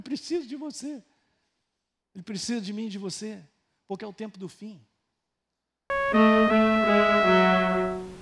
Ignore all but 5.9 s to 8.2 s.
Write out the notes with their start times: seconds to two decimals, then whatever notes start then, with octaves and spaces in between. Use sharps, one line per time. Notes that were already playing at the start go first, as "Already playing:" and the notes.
Already playing: C#5
6.14 A3 D#5
6.50 A3 E5
6.86 G#3
7.24 F#3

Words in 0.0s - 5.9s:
preciso de você. Ele precisa de mim e de você, porque é o tempo do fim.